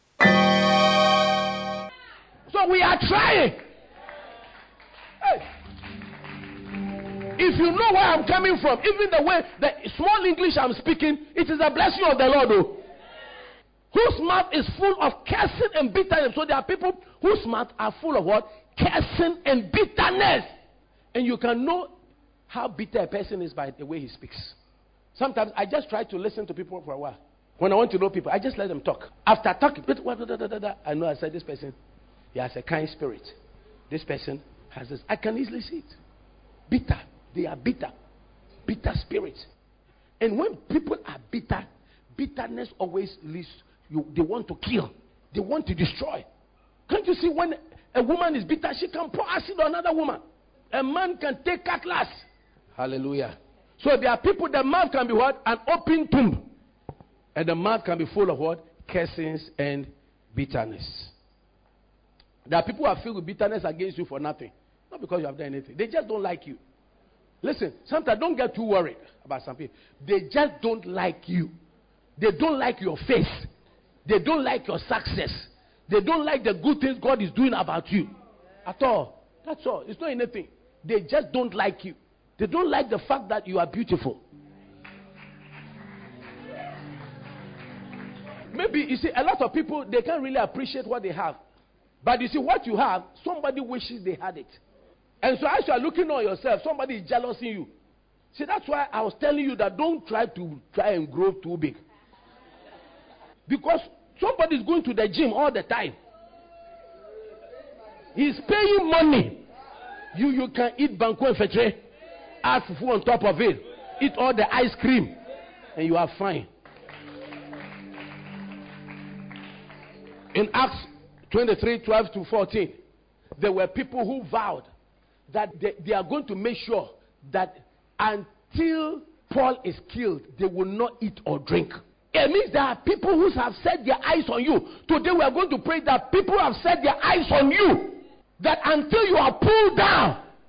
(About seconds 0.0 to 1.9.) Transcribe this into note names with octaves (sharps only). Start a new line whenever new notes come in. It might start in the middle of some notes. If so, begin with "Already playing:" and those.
D#1 D#5 G5 C#6 A6 B6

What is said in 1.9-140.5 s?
So we are trying. If you know where I'm coming from, even the way the small English I'm speaking, it is a blessing of the Lord. Though, whose mouth is full of cursing and bitterness. So there are people whose mouth are full of what? Cursing and bitterness. And you can know how bitter a person is by the way he speaks. Sometimes I just try to listen to people for a while. When I want to know people, I just let them talk. After talking, I know I said this person, he has a kind spirit. This person has this. I can easily see it. Bitter. They are bitter. Bitter spirits. And when people are bitter, bitterness always leads you, they want to kill, they want to destroy. Can't you see when a woman is bitter, she can pour acid on another woman? A man can take cutlass. Hallelujah. So there are people, the mouth can be what? An open tomb. And the mouth can be full of what? Cursings and bitterness. There are people who are filled with bitterness against you for nothing. Not because you have done anything. They just don't like you. Listen, sometimes don't get too worried about some people. They just don't like you. They don't like your face. They don't like your success. They don't like the good things God is doing about you. At all. That's all. It's not anything. They just don't like you. They don't like the fact that you are beautiful. Maybe, you see, a lot of people, they can't really appreciate what they have. But you see, what you have, somebody wishes they had it. And so as you are looking on yourself, somebody is jealous jealousing you. See, that's why I was telling you that don't try to try and grow too big. Because somebody is going to the gym all the time. He's paying money. You you can eat banku and fetre, add fufu on top of it, eat all the ice cream, and you are fine. In Acts 23, 12 to 14, there were people who vowed that they, they are going to make sure that until Paul is killed, they will not eat or drink. It means there are people who have set their eyes on you. Today we are going to pray that people have set their eyes on you. That until you are pulled down,